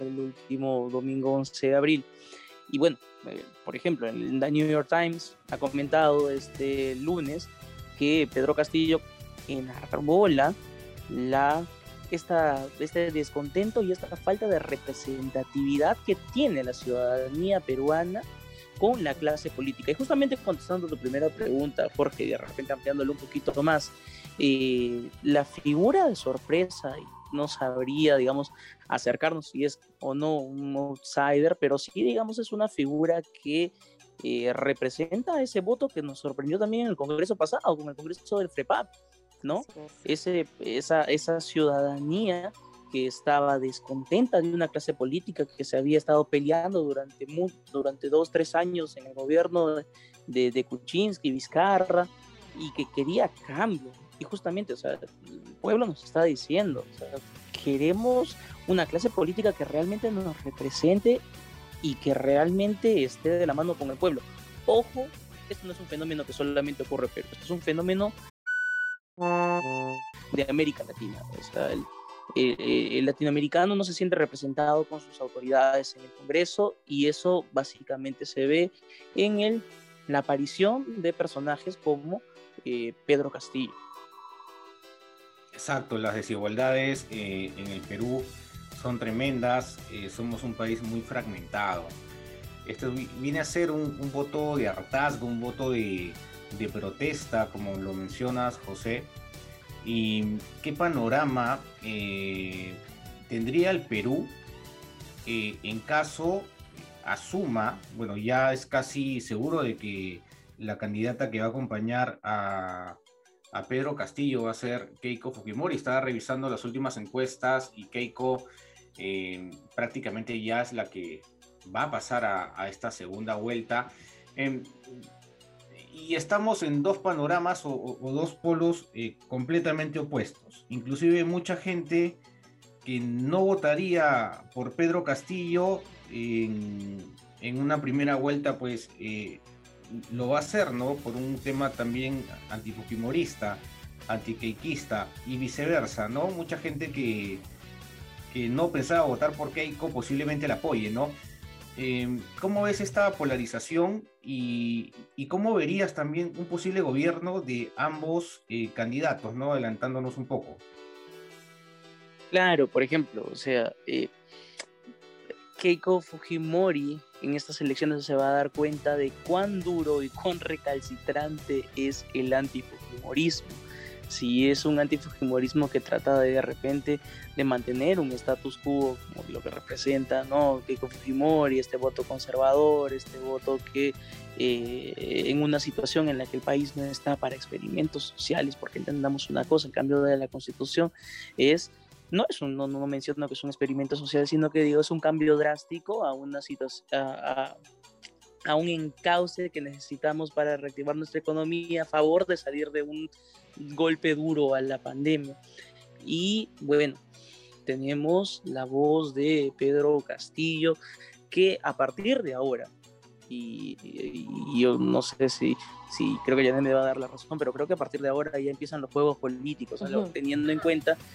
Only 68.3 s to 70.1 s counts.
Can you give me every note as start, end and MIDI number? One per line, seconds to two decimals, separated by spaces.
68.46 68.91 90
69.20 69.62 53
69.20 70.08 81
69.63 69.93 48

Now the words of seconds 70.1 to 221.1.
de América Latina. O el, eh, el latinoamericano no se siente representado con sus autoridades en el Congreso y eso básicamente se ve en el, la aparición de personajes como eh, Pedro Castillo. Exacto, las desigualdades eh, en el Perú son tremendas, somos un país muy fragmentado. Esto viene a ser un, voto de hartazgo, un voto de protesta, como lo mencionas, José, ¿Y qué panorama eh, tendría el Perú eh, en caso asuma, bueno, ya es casi seguro de que la candidata que va a acompañar a, Pedro Castillo va a ser Keiko Fujimori. Estaba revisando las últimas encuestas y Keiko eh, prácticamente ya es la que va a pasar a, esta segunda vuelta. Y estamos en dos panoramas o, dos polos eh, completamente opuestos. Inclusive mucha gente que no votaría por Pedro Castillo en, una primera vuelta, pues eh, lo va a hacer, ¿no? Por un tema también antifujimorista, antiqueiquista y viceversa, ¿no? Mucha gente que, que no pensaba votar por Keiko posiblemente la apoye, ¿no? Em, ¿Cómo ves esta polarización y, cómo verías también un posible gobierno de ambos eh, candidatos, ¿no? Adelantándonos un poco. Claro, por ejemplo, o sea, eh, Keiko Fujimori en estas elecciones se va a dar cuenta de cuán duro y cuán recalcitrante es el antifujimorismo si es un antifujimorismo que trata de de repente de mantener un status quo como lo que representa no Keiko Fujimori este voto conservador este voto que eh, en una situación en la que el país no está para experimentos sociales porque entendamos una cosa el cambio de la constitución es no es un, no, no menciono que es un experimento social, sino que digo es un cambio drástico a una situación, a, un encauce que necesitamos para reactivar nuestra economía a favor de salir de un golpe duro a la pandemia. Y bueno, tenemos la voz de Pedro Castillo, que a partir de ahora, y, yo no sé si, si creo que ya me va a dar la razón, pero creo que a partir de ahora ya empiezan los juegos políticos, teniendo en cuenta